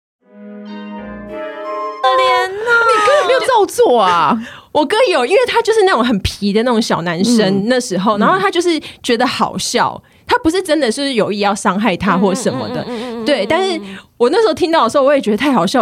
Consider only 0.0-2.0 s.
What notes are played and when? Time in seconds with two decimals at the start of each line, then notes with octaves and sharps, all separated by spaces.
0.22 G#3 B3
0.65 D#4 A#5 C6
0.98 A#1 G#3 C5 D5
1.29 D4 E4 G#4 A4 D5 D#5
1.64 C6